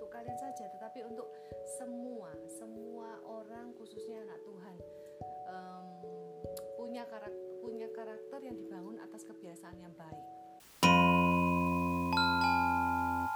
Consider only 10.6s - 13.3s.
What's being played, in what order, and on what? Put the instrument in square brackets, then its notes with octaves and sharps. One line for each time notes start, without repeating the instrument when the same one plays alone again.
[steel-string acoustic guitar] F2 [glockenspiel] B5 C6 D#7
[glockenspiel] A5 F6
G#5 A5